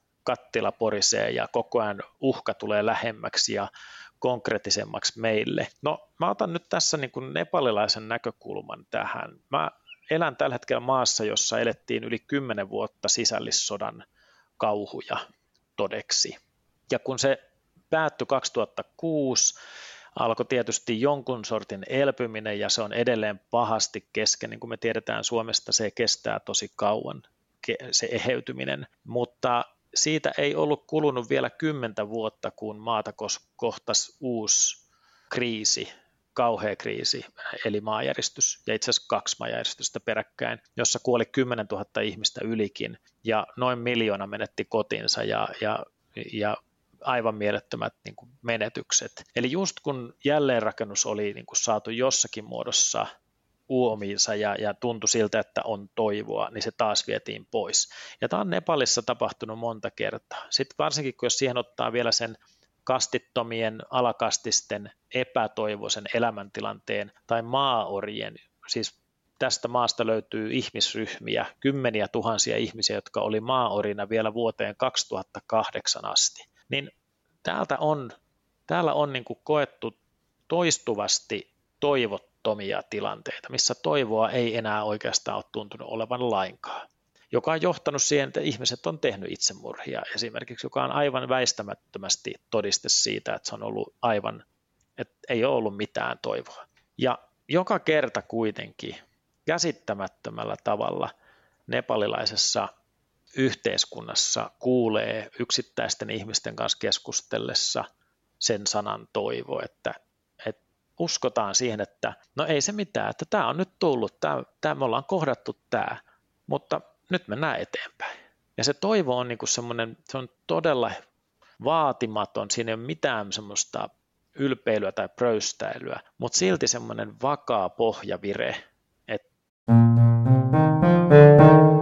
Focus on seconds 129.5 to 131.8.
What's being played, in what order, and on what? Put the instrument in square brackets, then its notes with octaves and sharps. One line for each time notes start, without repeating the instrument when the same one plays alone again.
[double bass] A#2
A#2
C3
D#3
F3
D3
D#3